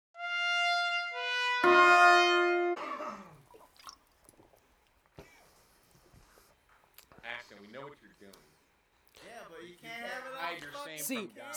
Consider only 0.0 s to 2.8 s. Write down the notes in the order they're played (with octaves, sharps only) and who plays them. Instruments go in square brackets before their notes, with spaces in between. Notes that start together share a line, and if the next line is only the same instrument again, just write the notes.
[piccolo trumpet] F5
B4
[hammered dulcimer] F4 [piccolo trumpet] D#5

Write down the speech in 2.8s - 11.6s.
Ashton, we know what you're doing. Yeah, but you can't have it hide your shame see, from God.